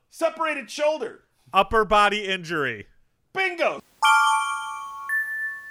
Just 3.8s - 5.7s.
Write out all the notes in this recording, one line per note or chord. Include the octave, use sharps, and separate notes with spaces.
A5 C#6 D6 F6 D7 G7
C#6
A6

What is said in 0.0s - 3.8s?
Separated shoulder. Upper body injury. Bingo.